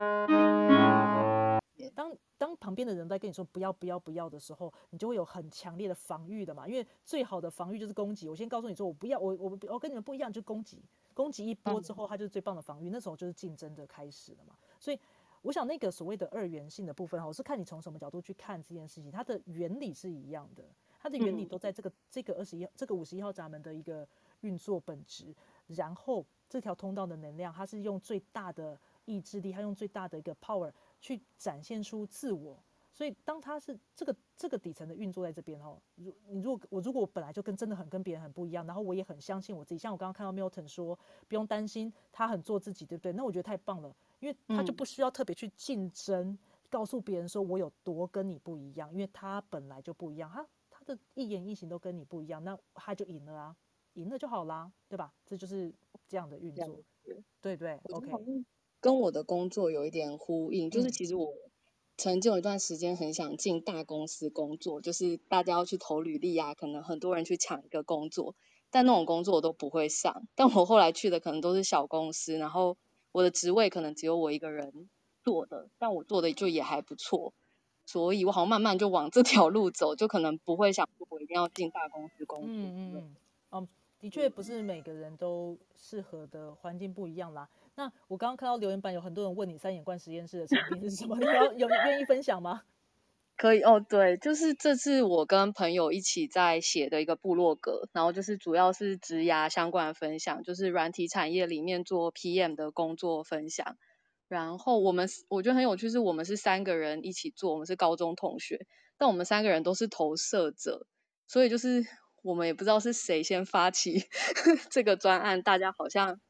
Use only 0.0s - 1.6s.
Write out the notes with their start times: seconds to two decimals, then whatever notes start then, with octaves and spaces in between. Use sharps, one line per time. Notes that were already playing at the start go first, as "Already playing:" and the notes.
Already playing: G#3
0.28 G#3 D#4
0.69 A2 C#4
1.08 A2